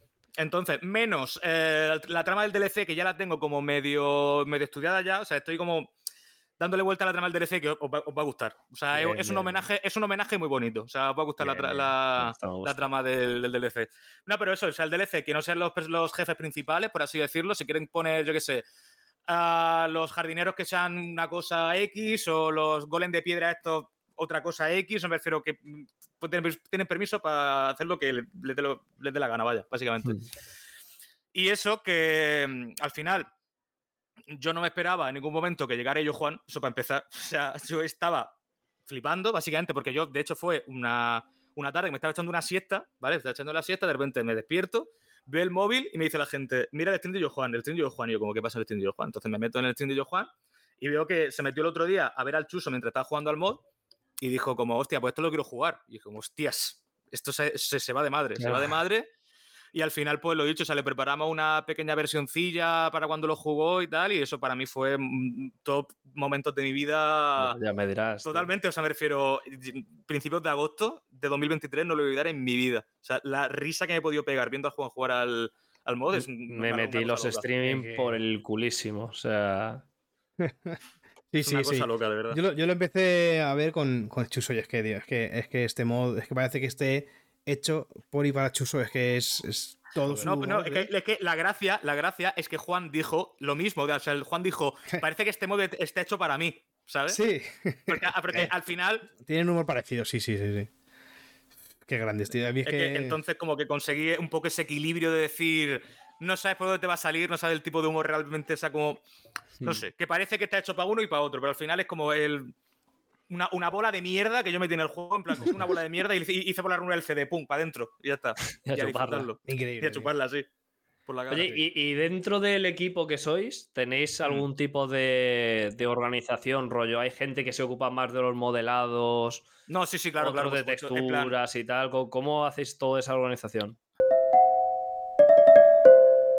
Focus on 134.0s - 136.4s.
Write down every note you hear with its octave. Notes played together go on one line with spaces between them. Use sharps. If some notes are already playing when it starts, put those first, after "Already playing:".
Already playing: C5
E5
F#5
D5
E5
D5
E5
D5
C5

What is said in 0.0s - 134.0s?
Entonces, menos eh, la trama del DLC, que ya la tengo como medio, medio estudiada ya, o sea, estoy como dándole vuelta a la trama del DLC que os, va, os va a gustar. O sea, es- Bien, un bien, homenaje, es un homenaje muy bonito. O sea, os va a gustar la, tra- la- gusta, la trama del, del DLC. No, pero eso, o sea, el DLC, que no sean los, los jefes principales, por así decirlo, si quieren poner, yo qué sé, a los jardineros que sean una cosa X o los golem de piedra estos otra cosa X, me refiero que tienen, tienen permiso para hacer lo que les, dé la gana, vaya, básicamente. Y eso que mm, al final yo no me esperaba en ningún momento que llegara yo, Juan, eso para empezar. O sea, yo estaba flipando, básicamente, porque yo, de hecho, fue una, una tarde que me estaba echando una siesta, ¿vale? Estaba echando la siesta, de repente me despierto, veo el móvil y me dice la gente, mira el stream de yo, Juan, el stream de yo, Juan. Y yo, como, ¿qué pasa en el stream de yo, Juan? Entonces me meto en el stream de yo, Juan, y veo que se metió el otro día a ver al Chuso mientras estaba jugando al mod y dijo como, hostia, pues esto lo quiero jugar. Y dije, como, hostias, esto se, se- se va de madre, se va de madre. Y al final, pues lo dicho, o sea, le preparamos una pequeña versioncilla para cuando lo jugó y tal, y eso para mí fue un top momentos de mi vida. ya me dirás. tío. Totalmente, o sea, me refiero, principios de agosto de 2023 no lo voy a olvidar en mi vida. O sea, la risa que me he podido pegar viendo a Juan jugar al, al mod es Me metí los streaming por el culísimo. O sea. Sí, Es sí, una sí. cosa loca, de verdad. Yo lo, yo lo empecé a ver con, con Chuso y es que, tío, es que, es que este mod, es que parece que esté hecho por y para Chuso, es que es, es todo su No, no, humor, es que, es que la gracia, la gracia es que Juan dijo lo mismo. O sea, el Juan dijo, parece que este mod está hecho para mí, ¿sabes? Sí, Porque, porque al final tienen un humor parecido, sí, sí, sí. sí. Qué grandes, tío. A mí es Es que... que entonces como que conseguí un poco ese equilibrio de decir, no sabes por dónde te va a salir, no sabes el tipo de humor realmente, o sea, como, no sé, que parece que está hecho para uno y para otro, pero al final es como el... Una, una bola de mierda que yo metí en el juego, en plan, una bola de mierda y hice, hice volar un LCD, pum, para adentro, y ya está. Y a chuparla. disfrutarlo. Increíble. Y a chuparla, sí. Por la cara. Oye, y, y dentro del equipo que sois, ¿tenéis algún tipo de, de organización, rollo? ¿Hay gente que se ocupa más de los modelados, No, sí, sí, claro, otros claro. de texturas y tal? ¿Cómo, cómo hacéis toda esa organización?